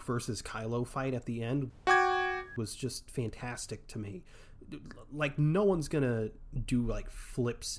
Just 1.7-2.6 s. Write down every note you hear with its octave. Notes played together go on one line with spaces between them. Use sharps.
F#4 G5 D6 G#6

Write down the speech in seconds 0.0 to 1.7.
versus Kylo fight at the end